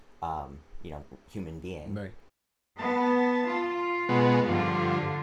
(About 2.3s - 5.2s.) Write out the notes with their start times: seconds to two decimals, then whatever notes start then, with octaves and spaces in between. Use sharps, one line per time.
2.79 B3 A5
3.47 F4
4.09 B2 G#3 B3
4.48 G2 D3 F3 F4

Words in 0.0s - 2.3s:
um, you know, human being, Right.